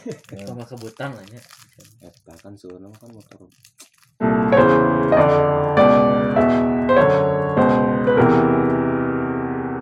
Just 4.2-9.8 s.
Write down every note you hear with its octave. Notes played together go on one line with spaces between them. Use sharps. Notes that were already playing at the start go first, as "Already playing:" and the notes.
Already playing: C2 A#2 A4
C#5
E2 C#3 E3 C5
D#5
F2 D3 D5
C#2 B2 D5
E2 B2 E5
C5
F#2 D3 C#5
C#2 B2 C5
B4
E2 C3 E3 A#4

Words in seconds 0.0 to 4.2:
Ya, sama kebutan lah nya. eta kan sebenarnya kan motor